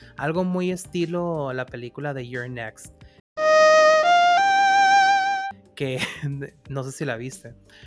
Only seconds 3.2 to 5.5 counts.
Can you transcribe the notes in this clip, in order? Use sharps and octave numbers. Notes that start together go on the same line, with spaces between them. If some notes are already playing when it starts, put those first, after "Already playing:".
D#5
F5
G5